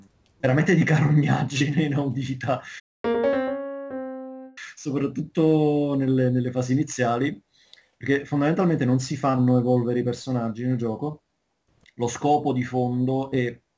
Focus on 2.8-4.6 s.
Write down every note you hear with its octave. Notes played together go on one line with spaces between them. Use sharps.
A#3
A#3
C#4
C4
C#4
C4